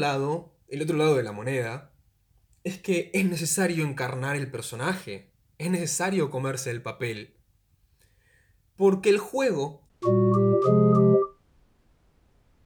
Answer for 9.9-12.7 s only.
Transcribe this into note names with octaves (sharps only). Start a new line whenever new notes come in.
A#2 G3 F#4
G4
C3 F3 G#3 G#4
G4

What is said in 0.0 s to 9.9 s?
lado, el otro lado de la moneda es que es necesario encarnar el personaje, es necesario comerse el papel, porque el juego